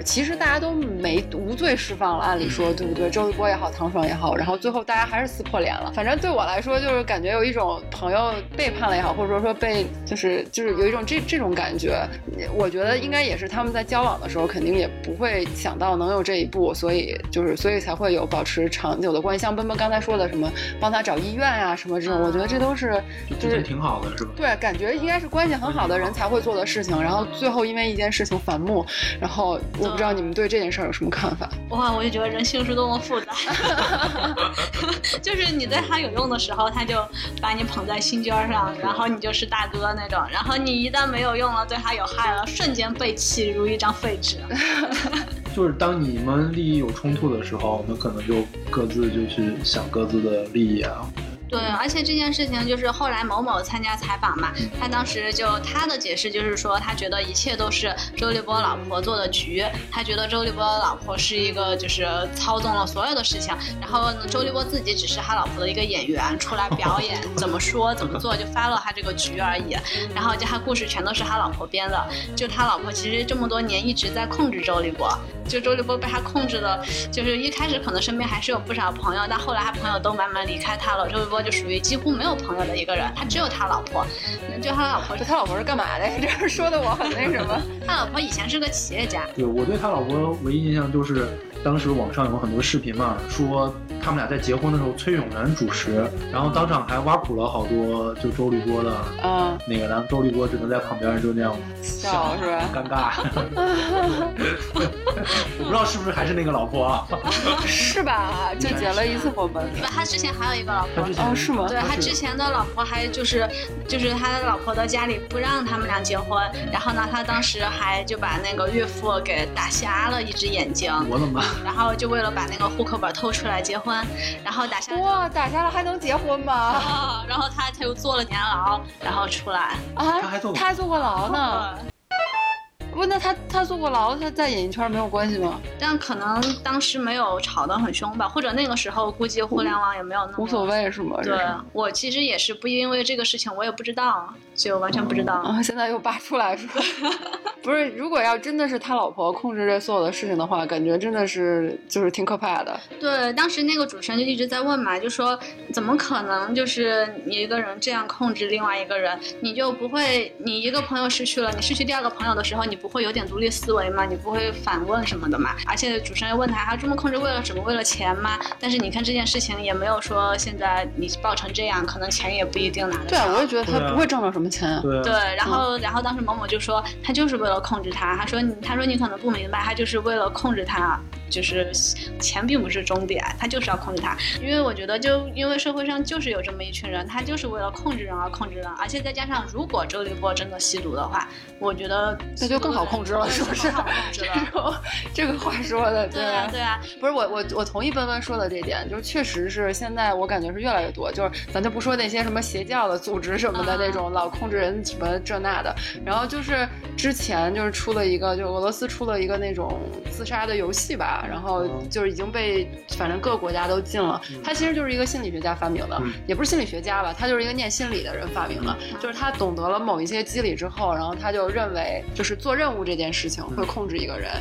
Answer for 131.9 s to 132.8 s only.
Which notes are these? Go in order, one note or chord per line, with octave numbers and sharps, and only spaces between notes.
F#5
E5
C6
A5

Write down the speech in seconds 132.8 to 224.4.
不，那他他坐过牢，他在演艺圈没有关系吗？但可能当时没有吵得很凶吧，或者那个时候估计互联网也没有那么无所谓是吗？对，我其实也是不因为这个事情，我也不知道，所以我完全不知道啊。现在又扒出来说，不是，如果要真的是他老婆控制这所有的事情的话，感觉真的是就是挺可怕的。对，当时那个主持人就一直在问嘛，就说怎么可能就是你一个人这样控制另外一个人，你就不会，你一个朋友失去了，你失去第二个朋友的时候，你不。会有点独立思维吗？你不会反问什么的嘛？而且主持人问他，他这么控制为了什么？为了钱吗？但是你看这件事情也没有说现在你爆成这样，可能钱也不一定拿得对，我也觉得他不会挣到什么钱。对，然后然后当时某某就说他就是为了控制他，他说你他说你可能不明白，他就是为了控制他。就是钱并不是终点，他就是要控制他。因为我觉得，就因为社会上就是有这么一群人，他就是为了控制人而控制人。而且再加上，如果周立波真的吸毒的话，我觉得那就更好控制了，是不是？这个话说的，对啊，对啊。不是我，我我同意奔奔说的这点，就确实是现在我感觉是越来越多，就是咱就不说那些什么邪教的组织什么的那种老控制人什么这那的，然后就是之前就是出了一个，就俄罗斯出了一个那种自杀的游戏吧。然后就是已经被反正各个国家都禁了。他其实就是一个心理学家发明的，也不是心理学家吧，他就是一个念心理的人发明的。就是他懂得了某一些机理之后，然后他就认为，就是做任务这件事情会控制一个人。